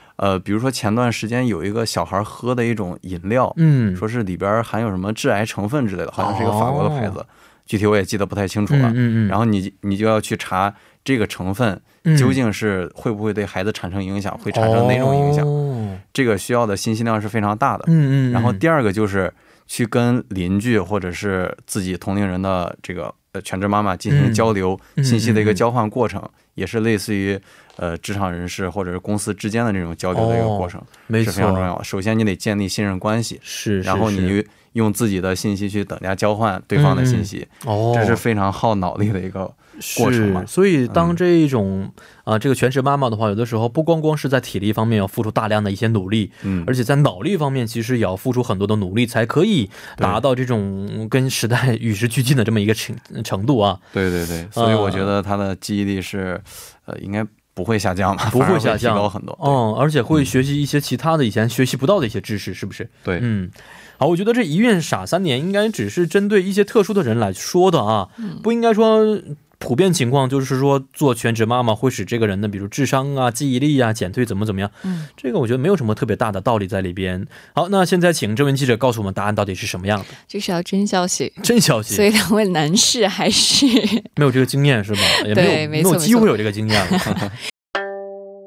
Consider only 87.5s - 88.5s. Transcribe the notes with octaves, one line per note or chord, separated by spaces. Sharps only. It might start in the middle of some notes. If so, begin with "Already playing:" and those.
G3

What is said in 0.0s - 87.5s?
呃，比如说前段时间有一个小孩喝的一种饮料，嗯，说是里边含有什么致癌成分之类的，好像是一个法国的牌子，具体我也记得不太清楚了。嗯嗯。然后你你就要去查这个成分究竟是会不会对孩子产生影响，会产生哪种影响？这个需要的信息量是非常大的。嗯嗯。然后第二个就是去跟邻居或者是自己同龄人的这个呃全职妈妈进行交流信息的一个交换过程，也是类似于。呃，职场人士或者是公司之间的这种交流的一个过程是非常重要。首先，你得建立信任关系，是，然后你用自己的信息去等价交换对方的信息，哦，这是非常耗脑力的一个过程嘛。所以，当这一种啊，这个全职妈妈的话，有的时候不光光是在体力方面要付出大量的一些努力，嗯，而且在脑力方面其实也要付出很多的努力，才可以达到这种跟时代与时俱进的这么一个程程度啊。对对对，所以我觉得他的记忆力是，呃，应该。不会下降不会下降，提高很多。嗯，而且会学习一些其他的以前学习不到的一些知识，是不是？对，嗯，好，我觉得这一孕傻三年应该只是针对一些特殊的人来说的啊，不应该说。普遍情况就是说，做全职妈妈会使这个人的，比如智商啊、记忆力啊减退，怎么怎么样？嗯，这个我觉得没有什么特别大的道理在里边。好，那现在请这位记者告诉我们答案到底是什么样的？就是要真消息，真消息。所以两位男士还是没有这个经验是吧？对，没错，机会有这个经验了。